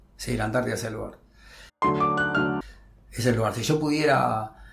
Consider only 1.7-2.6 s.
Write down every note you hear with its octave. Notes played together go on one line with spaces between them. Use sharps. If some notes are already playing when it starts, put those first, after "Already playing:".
D3 F#3 A3 C6
D6
F#6
D3 F#3 A3 F6